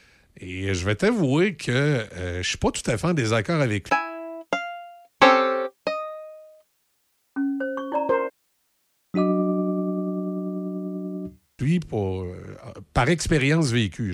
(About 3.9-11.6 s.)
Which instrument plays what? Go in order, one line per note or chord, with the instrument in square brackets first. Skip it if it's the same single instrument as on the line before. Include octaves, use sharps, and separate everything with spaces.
[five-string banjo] E4 G#5
F5
C4 C#4 G4 A4 C#5
D#5
[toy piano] C#4
C5
C#6
E4 D5 A#5
[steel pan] A#4 C5
[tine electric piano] F#3 D4 F#4 D#5 D6